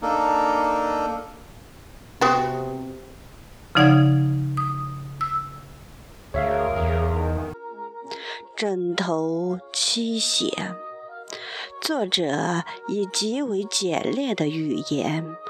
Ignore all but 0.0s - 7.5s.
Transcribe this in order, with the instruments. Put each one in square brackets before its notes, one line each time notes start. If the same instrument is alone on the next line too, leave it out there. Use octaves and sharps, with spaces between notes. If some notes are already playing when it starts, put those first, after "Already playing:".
[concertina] A#3 D4 D#4 A4 A#4
[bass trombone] C3 [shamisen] B3 C4 F#4
[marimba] C#3 F3 D#4 D5 F#5 G#6
D#6
E6
[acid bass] D2 [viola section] G#4 A#4 [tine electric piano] C#5 E5 F5
[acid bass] E2
[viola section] D#3